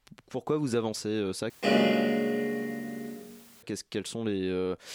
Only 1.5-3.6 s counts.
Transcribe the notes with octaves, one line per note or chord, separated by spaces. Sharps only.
G2 A#2 C#3 F#3 G#3